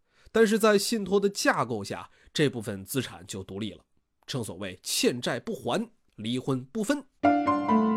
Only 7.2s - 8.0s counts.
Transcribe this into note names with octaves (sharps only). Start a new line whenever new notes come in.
D4 F5
D4 C6
A3 B5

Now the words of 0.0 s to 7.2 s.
但是在信托的架构下，这部分资产就独立了。正所谓欠债不还，离婚不分，